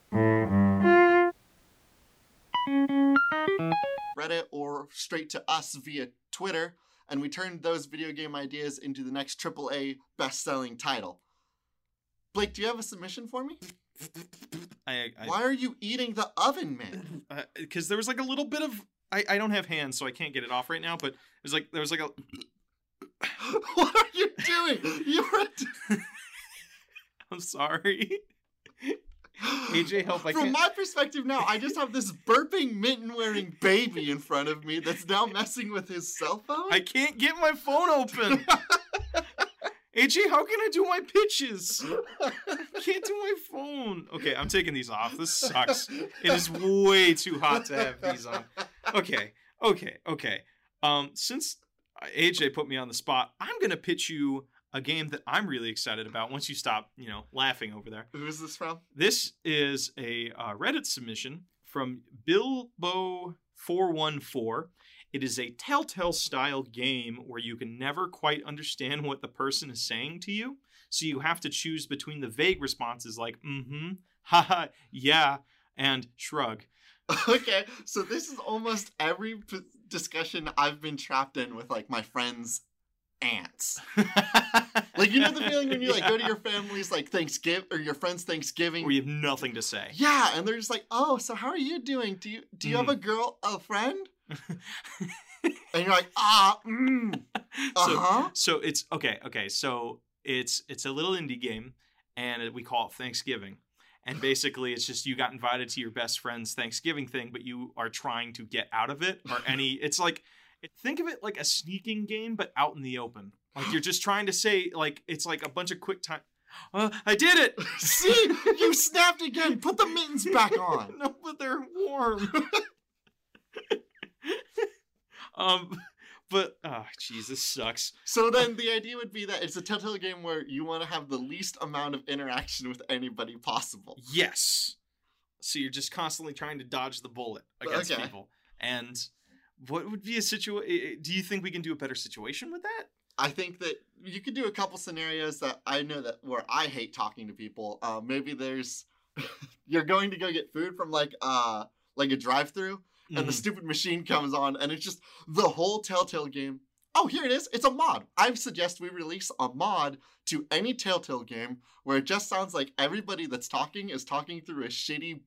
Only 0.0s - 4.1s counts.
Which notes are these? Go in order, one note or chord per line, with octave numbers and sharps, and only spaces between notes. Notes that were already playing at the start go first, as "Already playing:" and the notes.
A2
G2
F4
B5
C#4
C#4
F6
D#4
G4
E3
G#5
C#5
G#5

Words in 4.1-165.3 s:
Reddit or straight to us via Twitter, and we turned those video game ideas into the next AAA best-selling title. Blake, do you have a submission for me? I, I Why are you eating the oven man? Uh, because there was like a little bit of I, I don't have hands so I can't get it off right now but it was like there was like a what are you doing? You're I'm sorry AJ help I From can't. my perspective now, I just have this burping mitten wearing baby in front of me that's now messing with his cell phone. I can't get my phone open. AJ how can I do my pitches? I can't do my phone. Okay I'm taking these off. This sucks. It is way too hot to have these on. Okay okay okay. Um since AJ put me on the spot I'm gonna pitch you a game that I'm really excited about once you stop you know laughing over there Who is this from? This is a uh, Reddit submission from Bilbo414. It is a Telltale style game where you can never quite understand what the person is saying to you. So you have to choose between the vague responses like, mm hmm, haha, yeah, and shrug. Okay, so this is almost every p- discussion I've been trapped in with like my friends' aunts. Like you know the feeling when you like go to your family's like Thanksgiving or your friends' Thanksgiving. we have nothing to say. yeah, and they're just like, "Oh, so how are you doing? Do you do you have a girl, a friend?" and you're like, "Ah, mm, uh So, huh." so it's okay okay so it's it's a little indie game and we call it thanksgiving and basically it's just you got invited to your best friend's thanksgiving thing but you are trying to get out of it or any it's like think of it like a sneaking game but out in the open like you're just trying to say like it's like a bunch of quick time uh, i did it See, you snapped again. Put the mittens back on. no but they're warm um but oh jesus sucks So then the idea would be that it's a Telltale game where you want to have the least amount of interaction with anybody possible. Yes. So you're just constantly trying to dodge the bullet against Okay. people. And what would be a situation? Do you think we can do a better situation with that? I think that you could do a couple scenarios that I know that where I hate talking to people. Uh, maybe there's you're going to go get food from like uh like a drive-through, and the Mhm. stupid machine comes on, and it's just the whole Telltale game. Oh, here it is. It's a mod. I suggest we release a mod to any Telltale game where it just sounds like everybody that's talking is talking through a shitty